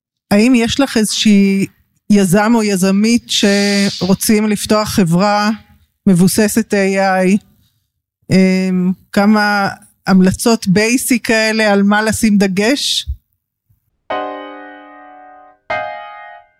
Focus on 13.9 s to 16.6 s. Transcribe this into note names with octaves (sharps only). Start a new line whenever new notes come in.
D4 G4 C5 D#5 F#5 G#5
D#5 F5 F#5 G#5 G6 C7